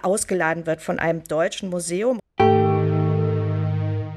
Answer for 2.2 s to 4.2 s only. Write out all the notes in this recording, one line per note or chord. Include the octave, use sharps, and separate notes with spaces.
G#2 D#3 A3 G4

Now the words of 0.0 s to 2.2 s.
ausgeladen wird von einem deutschen Museum.